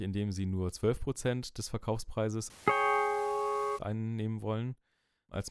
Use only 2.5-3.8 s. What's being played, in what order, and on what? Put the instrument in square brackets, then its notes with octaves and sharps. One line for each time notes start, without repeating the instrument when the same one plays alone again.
[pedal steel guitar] G#4 C#5 G5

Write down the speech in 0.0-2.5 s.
indem sie nur 12% des Verkaufspreises